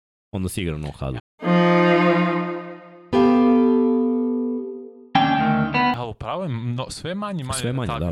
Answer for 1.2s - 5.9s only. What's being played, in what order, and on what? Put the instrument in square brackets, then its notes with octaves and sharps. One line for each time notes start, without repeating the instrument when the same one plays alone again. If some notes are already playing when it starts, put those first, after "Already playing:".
[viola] F3 D#4
[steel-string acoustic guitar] B3 G4 A4 F5
[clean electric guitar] D#2 C#4 D4 G5
D2 D#3
B3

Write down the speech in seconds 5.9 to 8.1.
Ja, upravo je no, sve manje manje, Sve manje, takvi da.